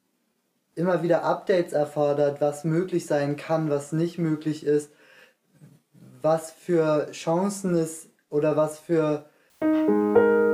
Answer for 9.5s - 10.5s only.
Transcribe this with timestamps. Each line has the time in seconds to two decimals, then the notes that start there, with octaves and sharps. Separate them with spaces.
9.62 D#4
9.88 G#3
10.15 A#4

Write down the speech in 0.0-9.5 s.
immer wieder Updates erfordert, was möglich sein kann, was nicht möglich ist, was für Chancen es oder was für